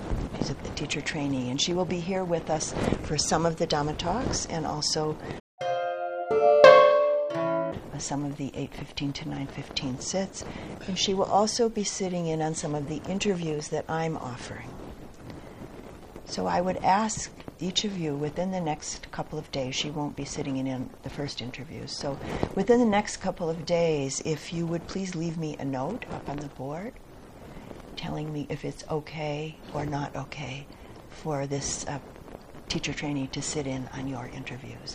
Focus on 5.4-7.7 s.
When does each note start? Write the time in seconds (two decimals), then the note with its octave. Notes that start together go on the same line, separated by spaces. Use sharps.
5.61 F4 C5 D#5 F5
6.31 D4 A4
6.64 C5 D5 C#6
7.30 E3 C#4 E4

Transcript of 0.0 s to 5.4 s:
She's a teacher trainee, and she will be here with us for some of the Dhamma talks and also